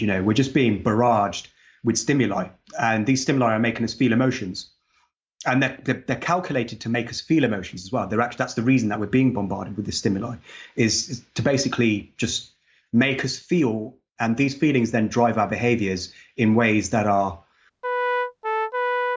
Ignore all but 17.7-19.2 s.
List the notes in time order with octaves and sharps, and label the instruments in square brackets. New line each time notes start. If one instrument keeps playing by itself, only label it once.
[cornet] B4
A4
B4